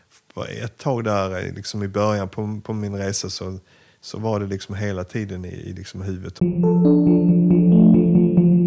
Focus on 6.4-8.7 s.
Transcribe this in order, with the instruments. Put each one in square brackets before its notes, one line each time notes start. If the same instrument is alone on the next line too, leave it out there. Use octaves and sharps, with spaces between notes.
[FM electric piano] F3
A4
D4
F3
F3
F3
A3
F3
F3
F3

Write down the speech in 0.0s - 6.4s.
för ett tag där liksom i början på, på min resa så, så var det liksom hela tiden i, i liksom huvudet.